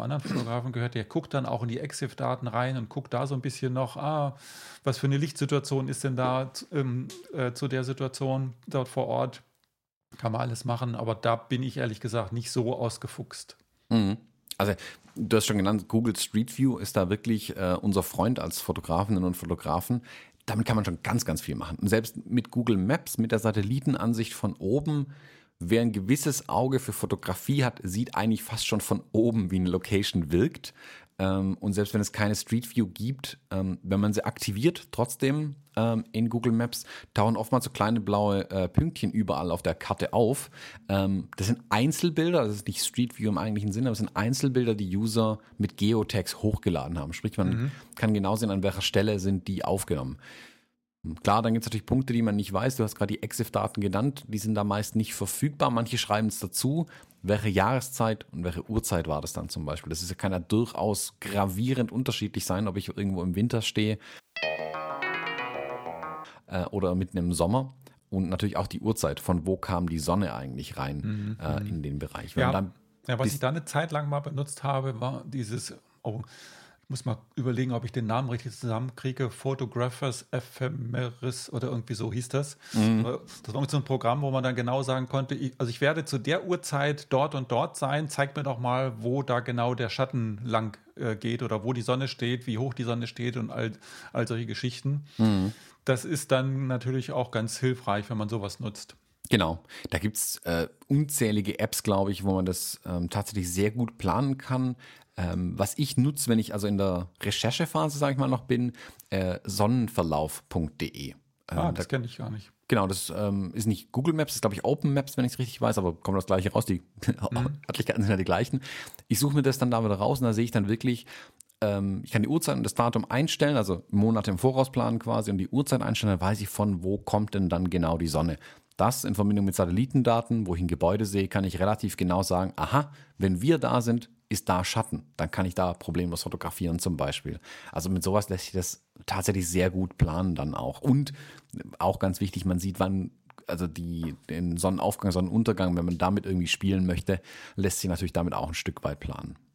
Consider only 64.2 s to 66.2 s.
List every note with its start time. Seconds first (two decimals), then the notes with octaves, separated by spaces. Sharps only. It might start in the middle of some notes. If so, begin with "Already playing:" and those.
64.36 E5
64.43 D#2 D#5
64.59 D#2
64.74 D#3
64.90 C#3
65.02 E3 F#4
65.14 G#4
65.23 C#3 A#4
65.38 B2 B4
65.54 C#2
65.70 B2
65.86 E2
66.03 D#3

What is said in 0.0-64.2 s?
anderen Fotografen gehört, der guckt dann auch in die EXIF-Daten rein und guckt da so ein bisschen noch, ah, was für eine Lichtsituation ist denn da ähm, äh, zu der Situation dort vor Ort. Kann man alles machen, aber da bin ich ehrlich gesagt nicht so ausgefuchst. Mhm. Also du hast schon genannt, Google Street View ist da wirklich äh, unser Freund als Fotografinnen und Fotografen. Damit kann man schon ganz, ganz viel machen. Und selbst mit Google Maps, mit der Satellitenansicht von oben, wer ein gewisses Auge für Fotografie hat, sieht eigentlich fast schon von oben, wie eine Location wirkt. Ähm, und selbst wenn es keine Street View gibt, ähm, wenn man sie aktiviert, trotzdem ähm, in Google Maps, tauchen oftmals so kleine blaue äh, Pünktchen überall auf der Karte auf. das sind Einzelbilder, das ist nicht Street View im eigentlichen Sinne, aber es sind Einzelbilder, die User mit Geotags hochgeladen haben. Sprich, man mhm. kann genau sehen, an welcher Stelle sind die aufgenommen. Klar, dann gibt es natürlich Punkte, die man nicht weiß. Du hast gerade die EXIF-Daten genannt, die sind da meist nicht verfügbar. Manche schreiben es dazu, welche Jahreszeit und welche Uhrzeit war das dann zum Beispiel. Das ist kann ja durchaus gravierend unterschiedlich sein, ob ich irgendwo im Winter stehe